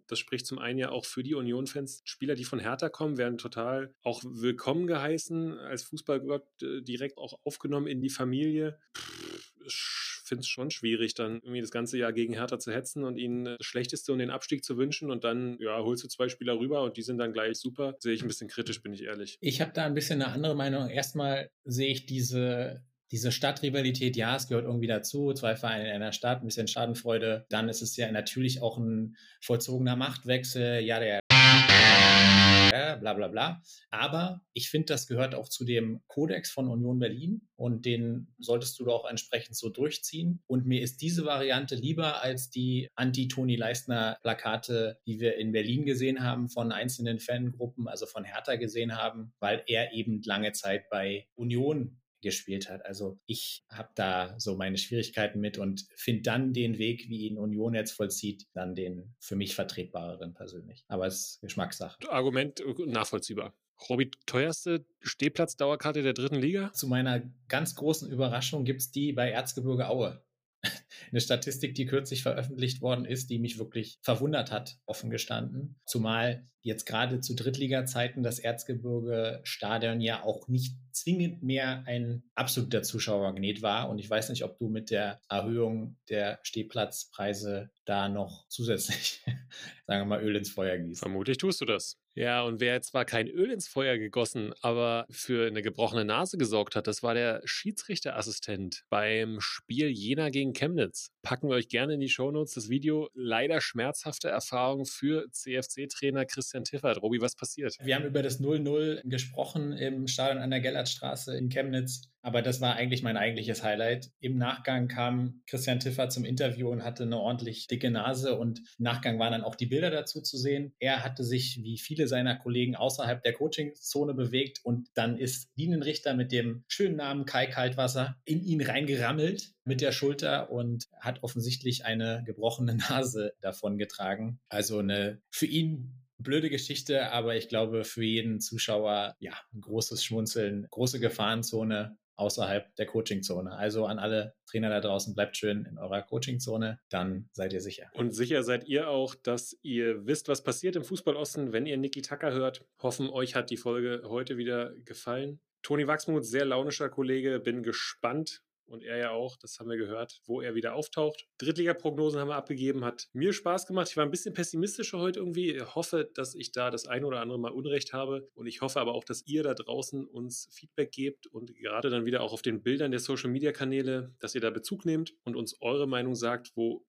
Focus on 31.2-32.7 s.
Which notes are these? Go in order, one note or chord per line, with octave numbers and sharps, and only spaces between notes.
C3
G2
A2
G2